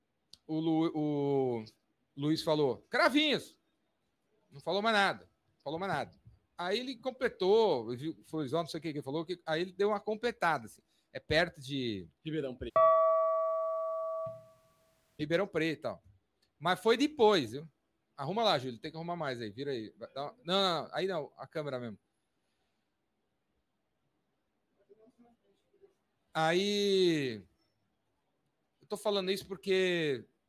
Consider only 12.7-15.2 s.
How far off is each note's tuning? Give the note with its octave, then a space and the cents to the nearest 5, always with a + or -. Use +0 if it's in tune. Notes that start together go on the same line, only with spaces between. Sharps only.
E5 -30 D6 -45